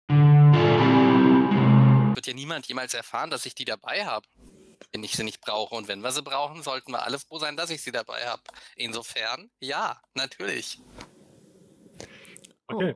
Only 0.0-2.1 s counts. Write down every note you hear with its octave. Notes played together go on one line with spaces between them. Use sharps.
D3
A#2 F4 A4 D5 E5 G#5
C4 E4 G4 G#5
C3 G#3